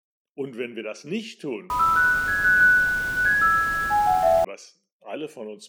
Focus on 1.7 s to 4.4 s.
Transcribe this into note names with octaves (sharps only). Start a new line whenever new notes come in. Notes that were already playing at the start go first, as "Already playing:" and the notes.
Already playing: B5 D#6
E6
F#6
G#6
F#6
F#6
F#6
G#6
E6
G#5
F#5
E5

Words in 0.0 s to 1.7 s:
Und wenn wir das nicht tun,